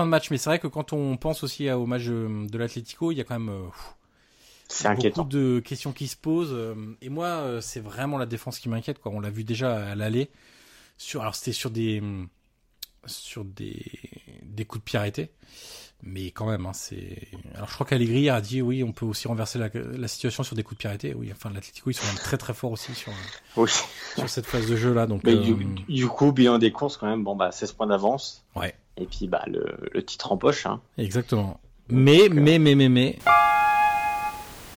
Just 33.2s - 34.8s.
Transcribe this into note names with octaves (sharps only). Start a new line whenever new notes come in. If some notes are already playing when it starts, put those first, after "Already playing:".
F5 G#5 D6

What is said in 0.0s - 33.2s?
de match. Mais c'est vrai que quand on pense aussi au match de l'Atlético, il y a quand même euh, c'est inquiétant. Beaucoup de questions qui se posent. Euh, et moi, euh, c'est vraiment la défense qui m'inquiète. Quoi. On l'a vu déjà à l'aller. Sur, alors c'était sur des sur des des coups de pied arrêtés. Mais quand même, hein, c'est. Alors je crois qu'Allegri a dit oui, on peut aussi renverser la, la situation sur des coups de pied arrêtés. Oui, enfin l'Atlético ils sont même très très forts aussi sur sur cette phase de jeu là. Donc Mais euh, du, coup, bilan des courses quand même. Bon bah 16 points d'avance. Ouais. Et puis bah le, le titre en poche. Hein. Exactement. mais, mais mais mais mais